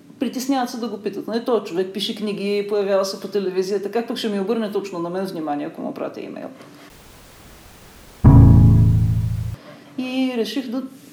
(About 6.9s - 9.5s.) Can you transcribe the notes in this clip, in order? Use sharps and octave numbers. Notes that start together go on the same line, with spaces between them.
E1 A2 C#3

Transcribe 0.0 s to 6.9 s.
притесняват се да го питат. Не, той човек пише книги, появява се по телевизията, как пък ще ми обърне точно на мен внимание, ако му пратя имейл.